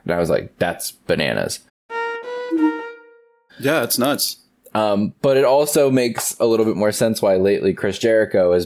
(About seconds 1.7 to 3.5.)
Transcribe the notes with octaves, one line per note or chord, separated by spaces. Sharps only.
A#4
B4
E4
D#4 A#4